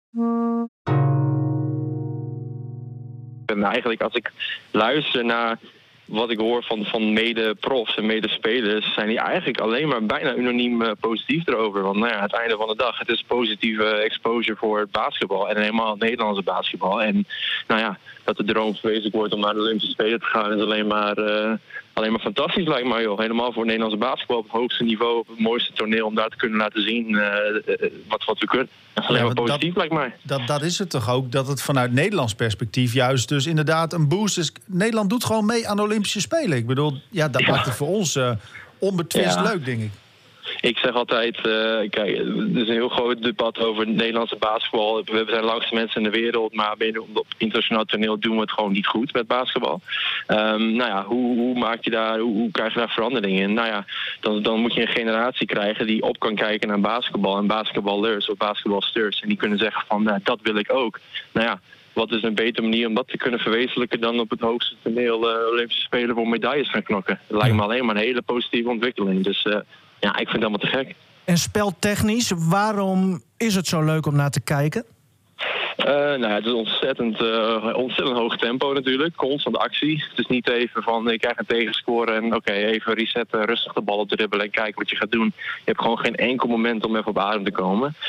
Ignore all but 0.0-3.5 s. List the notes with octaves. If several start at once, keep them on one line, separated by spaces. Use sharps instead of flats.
A#3
A#2 C#3 A#3 D#4 F#4 D#6